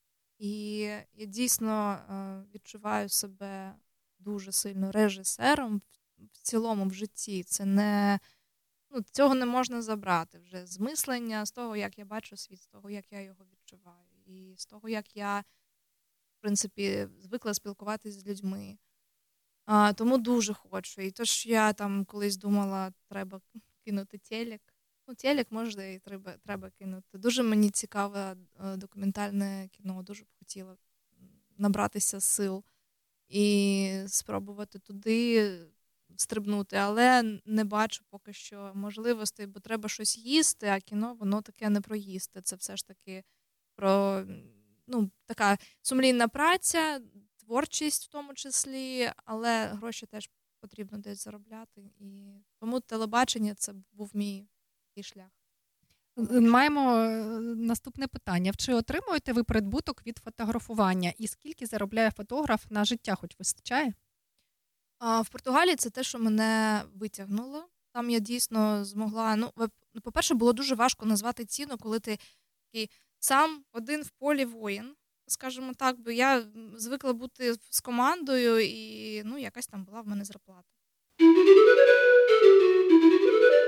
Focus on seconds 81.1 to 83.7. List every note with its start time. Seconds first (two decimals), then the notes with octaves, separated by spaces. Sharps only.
81.20 E4
81.35 F#4
81.46 G4
81.56 A4
81.66 B4
81.76 C#5
81.86 B4
82.28 A4
82.43 G4
82.59 F#4
82.89 E4
83.01 E4
83.10 F#4
83.21 G4
83.26 B4
83.31 A4
83.41 B4
83.51 D5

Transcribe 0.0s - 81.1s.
і я дійсно е, відчуваю себе дуже сильно режисером в цілому в житті. Це не ну, цього не можна забрати вже з мислення, з того, як я бачу світ, з того, як я його відчуваю, і з того, як я, в принципі, звикла спілкуватися з людьми. А, Тому дуже хочу. І то, що я там колись думала, треба кинути телек. Ну, телек можна і треба треба кинути. Дуже мені цікаве е, документальне кіно, дуже б хотіла набратися сил і спробувати туди стрибнути, але не бачу поки що можливостей, бо треба щось їсти, а кіно воно таке не про їсти. Це все ж таки про ну, така сумлінна праця, творчість в тому числі, але гроші теж потрібно десь заробляти. І тому телебачення це був мій шлях. Маємо е, наступне питання: чи отримуєте ви прибуток від фотографування? І скільки заробляє фотограф на життя, хоч вистачає? А В Португалії це те, що мене витягнуло. Там я дійсно змогла. Ну, ну, по-перше, було дуже важко назвати ціну, коли ти такий сам один в полі воїн, скажімо так, бо я звикла бути з командою, і ну, якась там була в мене зарплата.